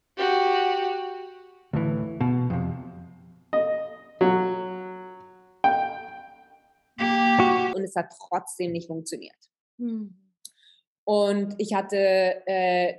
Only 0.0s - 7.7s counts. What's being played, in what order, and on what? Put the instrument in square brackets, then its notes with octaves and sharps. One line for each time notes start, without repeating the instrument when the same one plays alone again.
[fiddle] F#4 G4
[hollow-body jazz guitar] D2 A2 E3
B2
F2 C3
[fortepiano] D#5
F#3
G5
[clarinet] A#3 [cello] G4
[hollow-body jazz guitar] F#4